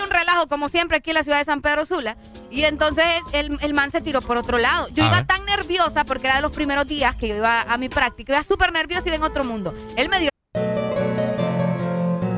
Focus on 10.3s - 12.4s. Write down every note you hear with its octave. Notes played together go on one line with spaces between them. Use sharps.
B2 F#3 A3 D#5
D5
C5
B2 F#3 A3 C#5
D#5
D#5
C3 F3 A3 D5
C#5
C3 F3 A3
A#2 F#3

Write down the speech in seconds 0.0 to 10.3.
un relajo como siempre aquí en la ciudad de San Pedro Sula. Y entonces el, el man se tiró por otro lado. Yo A iba ver. tan nerviosa porque era de los primeros días que yo iba a mi práctica, iba súper nerviosa y iba en otro mundo. Él me dio